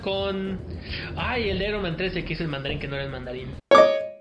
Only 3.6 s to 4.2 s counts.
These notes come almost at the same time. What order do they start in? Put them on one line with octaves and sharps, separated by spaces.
C#5 D6 D#5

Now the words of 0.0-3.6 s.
Con. Ay, el de Iron Man 13 que hizo el mandarín que no era el mandarín.